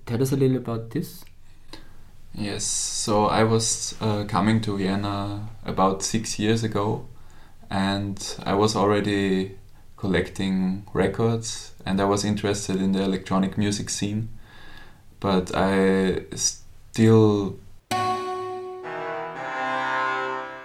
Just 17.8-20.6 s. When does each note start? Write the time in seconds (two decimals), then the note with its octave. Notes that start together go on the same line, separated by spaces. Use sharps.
17.91 F#4
18.83 B2 D#3 E3
19.36 C3 C4 D4 E4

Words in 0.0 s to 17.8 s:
tell us a little about this? Yes, so I was uh, coming to Vienna about six years ago, and I was already collecting records, and I was interested in the electronic music scene, but I still